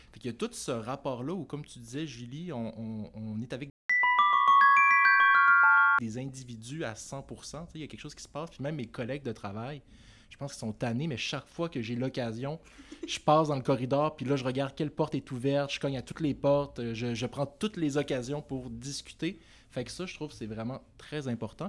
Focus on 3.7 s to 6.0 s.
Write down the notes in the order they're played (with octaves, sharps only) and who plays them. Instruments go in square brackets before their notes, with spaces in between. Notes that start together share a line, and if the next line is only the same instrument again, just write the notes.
[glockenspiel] B6
B5
D6
C#6
C#6
G#6
D7
B6
G6
C#6
F6
F6
A5
C#6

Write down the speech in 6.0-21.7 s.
des individus à 100% il y a quelque chose qui se passe, puis même mes collègues de travail, je pense qu'ils sont tannés, mais chaque fois que j'ai l'occasion, je passe dans le corridor, puis là, je regarde quelle porte est ouverte, je cogne à toutes les portes, euh, je, je prends toutes les occasions pour discuter. Fait que ça, je trouve c'est vraiment très important.